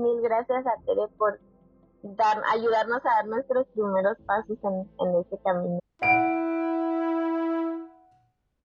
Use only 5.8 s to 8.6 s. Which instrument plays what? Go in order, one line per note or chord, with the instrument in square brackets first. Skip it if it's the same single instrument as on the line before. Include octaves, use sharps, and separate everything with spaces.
[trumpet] E4 [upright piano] F#5 D7